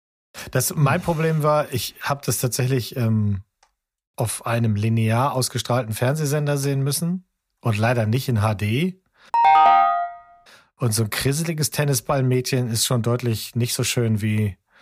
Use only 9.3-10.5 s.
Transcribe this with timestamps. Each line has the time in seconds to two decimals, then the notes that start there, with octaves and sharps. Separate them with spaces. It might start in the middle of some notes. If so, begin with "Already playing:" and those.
9.34 A#5
9.45 G5
9.55 D#6
9.66 F5